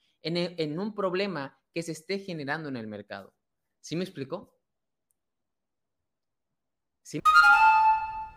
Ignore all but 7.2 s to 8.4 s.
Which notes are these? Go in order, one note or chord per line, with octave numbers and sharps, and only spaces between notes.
D#6
F6
G#5
A5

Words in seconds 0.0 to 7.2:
en, un problema que se esté generando en el mercado. ¿Sí me explico? ¿Sí